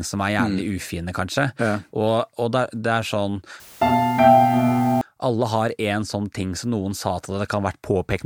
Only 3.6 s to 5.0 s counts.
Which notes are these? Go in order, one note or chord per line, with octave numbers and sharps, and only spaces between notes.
B2 F5 A5
B2 E5 G5
B2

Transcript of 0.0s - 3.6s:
som er jævlig ufine, kanskje. Mm. Ja. Og, og det, det er sånn